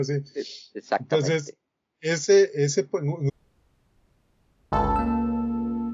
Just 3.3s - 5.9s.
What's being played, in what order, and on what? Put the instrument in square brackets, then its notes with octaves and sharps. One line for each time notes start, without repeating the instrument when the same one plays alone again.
[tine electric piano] G1 [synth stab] C#2 A4
[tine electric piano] A#3 E6